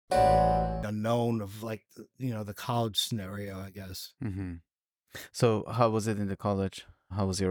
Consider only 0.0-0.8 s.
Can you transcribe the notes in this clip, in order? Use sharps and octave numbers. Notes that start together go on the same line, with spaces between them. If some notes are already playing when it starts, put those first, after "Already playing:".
A1 G3 G#3 C4 F#4 C#5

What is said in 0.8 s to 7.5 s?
unknown of like, you know, the college scenario, I guess. hmm So, how was it in the college? How was your